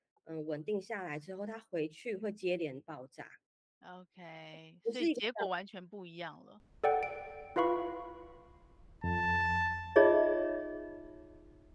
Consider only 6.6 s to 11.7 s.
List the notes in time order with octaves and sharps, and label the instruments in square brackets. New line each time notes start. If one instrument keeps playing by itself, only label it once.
[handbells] A4 D5 F#5 G5
D7
E4 F4 B4 F5 B5 C#6
[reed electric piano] F2 [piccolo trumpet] A5
[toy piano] D#4 F4 G#4 C#5 D#5 E5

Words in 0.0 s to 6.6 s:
嗯、呃、稳定下来之后，他回去会接连爆炸。OK，所以结果完全不一样了。